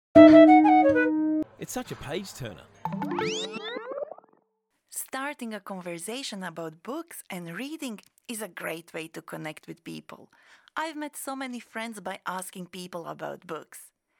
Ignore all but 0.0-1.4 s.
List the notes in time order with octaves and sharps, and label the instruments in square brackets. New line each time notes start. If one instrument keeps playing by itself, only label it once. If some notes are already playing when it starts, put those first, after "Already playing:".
[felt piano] D#4 [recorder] E5
[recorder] E5
F#5
G#5
F#5
C#5
B4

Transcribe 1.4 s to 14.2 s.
It's such a page turner. Starting a conversation about books and reading is a great way to connect with people. I've met so many friends by asking people about books.